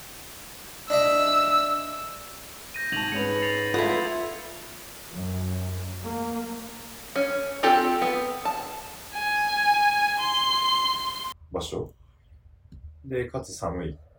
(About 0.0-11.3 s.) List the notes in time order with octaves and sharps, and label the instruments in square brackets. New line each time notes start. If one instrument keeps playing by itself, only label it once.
[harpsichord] D4 D#5 E5 [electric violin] E6
[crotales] G6 A#6 D#7
[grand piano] G#1 A5 [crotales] G#6 F7 F#7
[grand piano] G#2 C#4 B4 [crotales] C#7 F7
[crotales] A6 C7 F7
[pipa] B3 E4 [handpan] F4 A4
[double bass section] F#2
A#3
[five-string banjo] C#4
C4 F4 G4 A4
B3
A5
[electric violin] G#5
C6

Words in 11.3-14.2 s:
場所。で、かつ寒い